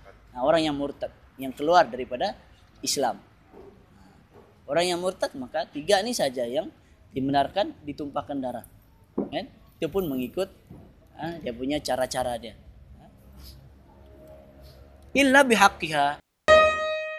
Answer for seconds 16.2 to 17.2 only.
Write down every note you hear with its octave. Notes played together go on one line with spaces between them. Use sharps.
D#5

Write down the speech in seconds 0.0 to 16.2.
nah, orang yang murtad, yang keluar daripada Islam. Orang yang murtad maka tiga ini saja yang dibenarkan ditumpahkan darah. Kan? Itu pun mengikut ah, dia punya cara-cara dia illa bihaqqiha.